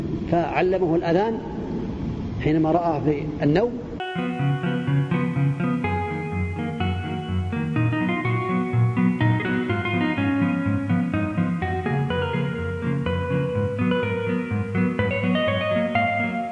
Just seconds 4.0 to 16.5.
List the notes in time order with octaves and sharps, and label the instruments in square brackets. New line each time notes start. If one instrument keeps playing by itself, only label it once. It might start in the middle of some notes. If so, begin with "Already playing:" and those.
Already playing: [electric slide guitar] F#4
F3 B3
C#3
F3 B3
C#3
F3 B3
C#3
F3 B3
F#2 G#4
D#3 A#3
F#2
D#3 A#3
F#2 F#4
D#3 A#3
F#2
D#3 A#3
A#2 D#4
D#4
F#3 B3
F4
A#2 F#4
F#3 B3
A#2
F#3 B3
A#2 D#4
G#4
F#3 B3 F#4
G#2 F4
F4
F3 B3
D#4
G#2 C#4
F3 B3
G#2
F3 B3
G#2 D#4
F3 B3
F2 F#4
C#3 F3 A#3 G#4
F2 B4
A#4
C#3 F3 A#3 G#4
A#4
F2
C#3 F3 A#3
F2 B4
C#3 F3 A#3
G#2
F#3 B3
B4
G#2 A#4
F#3 B3
G#2
F#3 B3
G#2 B4
C#5
F#3 B3
D#5
G#2 C#5
D#5
F#3 A#3
G#2 F5
F#3 A#3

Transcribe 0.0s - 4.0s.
فعلمه الأذان حينما رآه في النوم